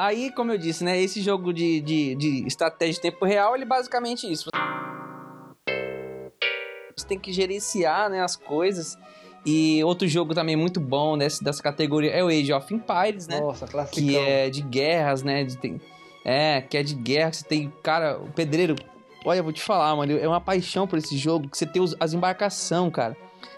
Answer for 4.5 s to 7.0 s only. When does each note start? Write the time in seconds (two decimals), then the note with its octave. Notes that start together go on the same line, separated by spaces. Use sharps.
4.53 C3 D#3 F#3 C4 D4
5.67 C2 A4 C5
6.42 G4 A#4 B4 C#5 D5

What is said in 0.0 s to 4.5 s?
Aí, como eu disse, né? Esse jogo de, de, de estratégia de tempo real, ele é basicamente isso.